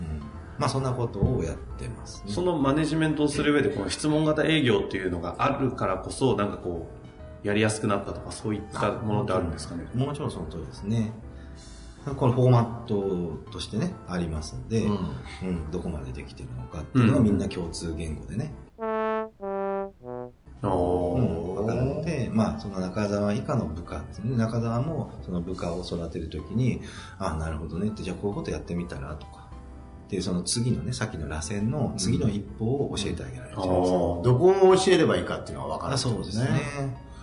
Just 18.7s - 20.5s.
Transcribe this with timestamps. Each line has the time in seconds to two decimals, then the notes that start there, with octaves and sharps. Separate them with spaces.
18.80 A3
19.42 G3
20.03 B2